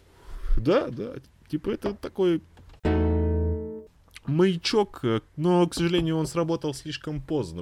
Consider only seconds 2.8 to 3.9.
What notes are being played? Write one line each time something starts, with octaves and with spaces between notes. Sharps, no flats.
E2 A3 D#4 F#4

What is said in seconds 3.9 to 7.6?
маячок, э, но, к сожалению, он сработал слишком поздно.